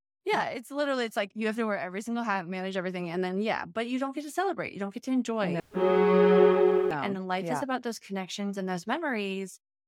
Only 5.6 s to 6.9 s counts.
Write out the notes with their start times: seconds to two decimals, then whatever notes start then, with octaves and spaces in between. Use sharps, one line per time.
5.75 F#3 G#4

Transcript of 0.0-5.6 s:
Yeah, it's literally it's like you have to wear every single hat, manage everything, and then yeah, but you don't get to celebrate, you don't get to enjoy, no.